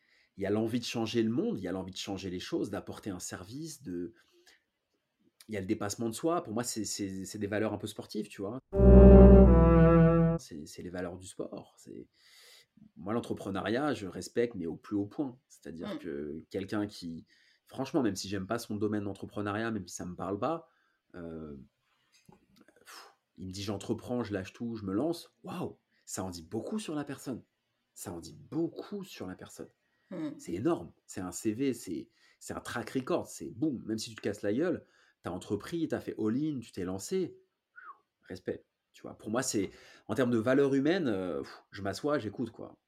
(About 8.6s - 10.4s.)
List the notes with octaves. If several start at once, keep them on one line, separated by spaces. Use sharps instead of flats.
B1 G3
E3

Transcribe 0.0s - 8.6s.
il y a l'envie de changer le monde, il y a l'envie de changer les choses, d'apporter un service, de... il y a le dépassement de soi. Pour moi, c'est des valeurs un peu sportives, tu vois.